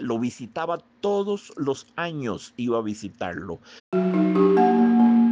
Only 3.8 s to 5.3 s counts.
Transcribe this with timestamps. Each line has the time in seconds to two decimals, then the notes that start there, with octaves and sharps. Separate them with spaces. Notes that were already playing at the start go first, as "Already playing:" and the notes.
3.93 F#3 F#4
4.14 F#3 D#4
4.35 D4 G4
4.57 A#3 F#5
4.79 A#3
5.00 A#3